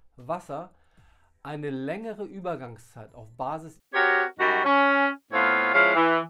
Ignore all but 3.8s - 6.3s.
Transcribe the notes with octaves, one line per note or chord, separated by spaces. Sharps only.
C4 F#4 G4 A#4 C#5
F#2 G3 D#4 F#4
C#4
A2 B3 C4 F4 C#5 F5
F3 G#3 C#4 E4 F5
E3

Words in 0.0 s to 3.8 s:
Wasser eine längere Übergangszeit auf Basis